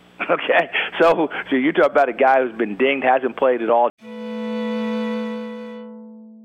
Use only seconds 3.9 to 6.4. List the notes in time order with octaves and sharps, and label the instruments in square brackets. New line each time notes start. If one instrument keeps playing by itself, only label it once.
[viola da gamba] A3 B4